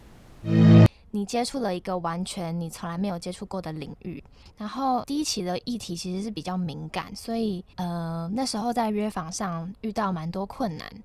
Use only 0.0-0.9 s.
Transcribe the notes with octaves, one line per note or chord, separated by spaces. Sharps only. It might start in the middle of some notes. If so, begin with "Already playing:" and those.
A2 E3 D#5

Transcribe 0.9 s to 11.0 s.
你接触了一个完全你从来没有接触过的领域，然后第一期的议题其实是比较敏感，所以呃那时候在约访上遇到蛮多困难，